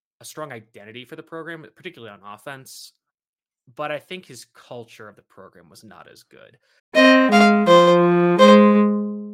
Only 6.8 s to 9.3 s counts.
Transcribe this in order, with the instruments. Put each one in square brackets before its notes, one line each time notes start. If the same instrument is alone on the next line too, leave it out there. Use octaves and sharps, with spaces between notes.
[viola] C4 [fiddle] D#5
[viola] G#3 [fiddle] F5
[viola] F3 [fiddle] C5
[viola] G#3 [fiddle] C5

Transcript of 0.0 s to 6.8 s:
a strong identity for the program, particularly on offense. But I think his culture of the program was not as good.